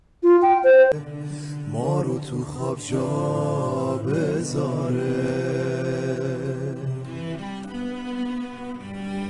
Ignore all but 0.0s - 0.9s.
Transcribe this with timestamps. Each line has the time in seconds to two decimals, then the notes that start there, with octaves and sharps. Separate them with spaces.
0.23 F4
0.42 G5
0.64 C5